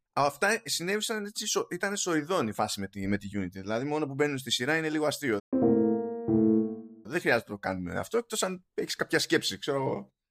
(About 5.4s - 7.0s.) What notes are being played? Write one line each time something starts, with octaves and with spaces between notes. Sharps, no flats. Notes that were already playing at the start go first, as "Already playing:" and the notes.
C4
A2 A#3
A2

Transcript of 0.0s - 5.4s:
Αυτά συνέβησαν έτσι, ήταν σοειδών η φάση με τη, με τη Unity. Δηλαδή, μόνο που μπαίνουν στη σειρά είναι λίγο αστείο.